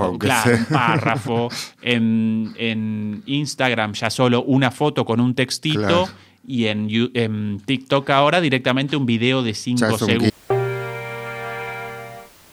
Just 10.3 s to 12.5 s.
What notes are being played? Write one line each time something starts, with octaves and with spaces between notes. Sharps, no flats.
B2 G3 A#3 G4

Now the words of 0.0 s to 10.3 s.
aunque claro, sea. un párrafo, en, en Instagram ya solo una foto con un textito. Claro. Y en, TikTok ahora directamente un video de 5 Ya es un segundos.